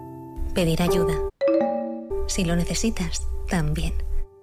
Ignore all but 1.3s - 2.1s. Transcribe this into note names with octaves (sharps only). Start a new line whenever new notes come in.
C#5
E4
D5
A#3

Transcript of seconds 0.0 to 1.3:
Pedir ayuda,